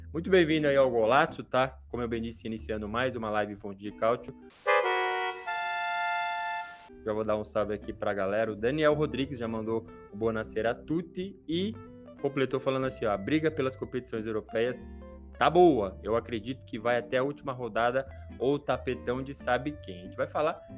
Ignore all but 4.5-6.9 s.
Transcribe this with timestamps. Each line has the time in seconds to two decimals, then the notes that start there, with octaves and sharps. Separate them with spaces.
4.67 G#4 B4 C5 D5
4.84 F#4 A#4 B5
5.47 F5 A5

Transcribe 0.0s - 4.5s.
Muito bem-vindo aí ao Golazzo, tá? Como eu bem disse, iniciando mais uma live Fonte de Cálcio.